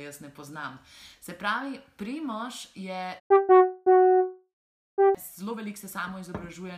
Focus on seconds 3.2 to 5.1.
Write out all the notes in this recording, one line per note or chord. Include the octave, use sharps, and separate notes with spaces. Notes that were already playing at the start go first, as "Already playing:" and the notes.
G4
F#4
F#4
G4